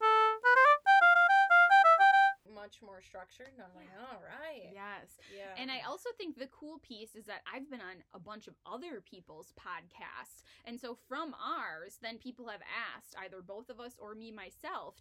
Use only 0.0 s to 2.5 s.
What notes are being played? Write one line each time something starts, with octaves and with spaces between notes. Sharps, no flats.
A4
B4
C5
D5
G5
F5
F5
G5
F5
G5
E5
G5
G5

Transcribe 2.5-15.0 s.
much more structured. And I'm like, all right, Yes. yeah. And I also think the cool piece is that I've been on a bunch of other people's podcasts. And so from ours, then people have asked either both of us or me myself